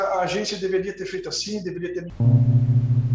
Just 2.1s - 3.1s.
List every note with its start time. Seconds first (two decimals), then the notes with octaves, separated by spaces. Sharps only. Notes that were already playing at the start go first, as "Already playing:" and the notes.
2.20 A#2
2.25 C3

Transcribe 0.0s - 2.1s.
a, agência deveria ter feito assim, deveria ter me